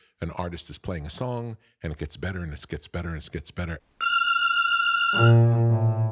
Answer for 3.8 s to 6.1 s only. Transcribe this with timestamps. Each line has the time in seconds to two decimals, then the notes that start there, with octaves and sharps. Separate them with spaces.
4.01 F6
5.14 A#2
5.69 A2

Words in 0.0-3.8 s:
an artist is playing a song and it gets better and it gets better and it gets better.